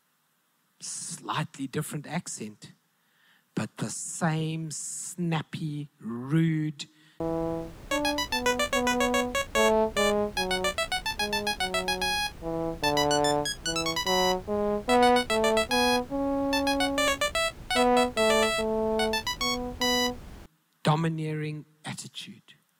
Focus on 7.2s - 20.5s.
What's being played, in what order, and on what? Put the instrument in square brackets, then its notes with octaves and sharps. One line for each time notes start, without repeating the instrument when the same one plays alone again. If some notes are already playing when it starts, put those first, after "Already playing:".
Already playing: [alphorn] E3
[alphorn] D4 [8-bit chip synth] C#5
[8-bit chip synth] G#5
B5
[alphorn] B3 [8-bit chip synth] A5
[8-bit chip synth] B4
D5
[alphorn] B3 [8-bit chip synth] C#5
[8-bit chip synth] B4
C#5
C#5
C#5
[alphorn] A3 [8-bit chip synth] C#5
[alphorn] G#3 [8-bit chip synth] D5
[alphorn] F#3 [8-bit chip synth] G#5
[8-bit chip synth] F#5
D5
E5
F#5
A5
[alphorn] G#3 [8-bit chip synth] G#5
[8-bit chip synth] A5
G#5
[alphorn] F#3 [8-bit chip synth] F#5
[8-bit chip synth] E5
G#5
G#5
[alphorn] E3
[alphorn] D3 [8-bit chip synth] A5
[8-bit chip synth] B5
F#6
A6
G#6
[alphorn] E3 [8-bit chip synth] F#6
[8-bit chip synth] E6
C#6
B5
[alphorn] F#3 [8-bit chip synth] B5
[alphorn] G#3
[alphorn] B3 [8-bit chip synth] E5
[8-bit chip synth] F#5
F#5
[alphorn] A3 [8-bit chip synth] E5
[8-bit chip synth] D5
E5
[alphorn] B3 [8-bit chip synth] G#5
[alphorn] C#4
[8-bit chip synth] A5
G#5
F#5
D5
C#5
D5
E5
F#5
[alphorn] B3 [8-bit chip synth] E5
[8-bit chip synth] E5
[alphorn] A3 [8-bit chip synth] E5
[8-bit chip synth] D5
E5
[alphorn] A3
[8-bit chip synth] F#5
A5
B5
[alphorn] B3 [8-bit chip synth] C#6
[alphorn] B3 [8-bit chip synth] B5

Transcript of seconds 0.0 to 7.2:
slightly different accent but the same snappy, rude,